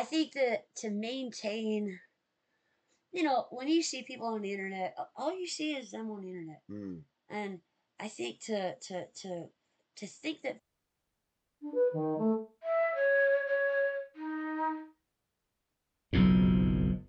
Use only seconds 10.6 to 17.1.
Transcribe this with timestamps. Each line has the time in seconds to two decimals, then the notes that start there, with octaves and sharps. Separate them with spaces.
11.61 D4
11.74 B4
11.93 D#3
12.18 A3
12.63 E5
12.95 C#5
13.46 C#5
14.16 D#4
16.13 F#1 B1 F2 G#2